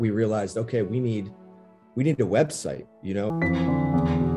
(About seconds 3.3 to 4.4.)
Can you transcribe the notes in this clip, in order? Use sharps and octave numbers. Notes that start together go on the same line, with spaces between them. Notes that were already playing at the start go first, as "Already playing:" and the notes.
Already playing: E3
F2 B6
D3
E2
B2